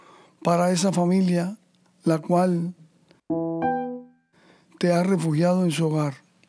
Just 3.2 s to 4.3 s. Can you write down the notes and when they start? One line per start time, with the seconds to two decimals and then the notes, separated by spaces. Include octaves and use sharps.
3.30 E3
3.62 B3 G5